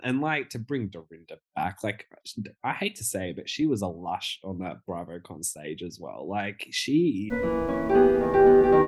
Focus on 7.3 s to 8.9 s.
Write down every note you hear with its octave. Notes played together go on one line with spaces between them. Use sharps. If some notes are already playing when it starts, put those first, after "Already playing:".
Already playing: A#3 C#4 B4
E3
C#4
G4
B3 G#4
D#3
G4
B3
G4
D#3